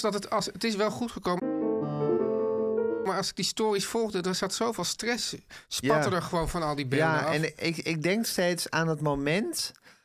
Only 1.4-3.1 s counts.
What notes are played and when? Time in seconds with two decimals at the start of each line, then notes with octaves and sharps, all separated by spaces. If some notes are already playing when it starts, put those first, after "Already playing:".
1.41 D#3 C4
1.61 A3
1.81 D3 A3
2.00 A4
2.08 A#2
2.19 C3 A3
2.39 A3
2.58 A3
2.77 A#4
2.89 A2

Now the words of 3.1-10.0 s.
maar als ik die stories volgde, er zat zoveel stress, spatte Ja. er gewoon van al die beelden Ja, af. en ik, ik denk steeds aan het moment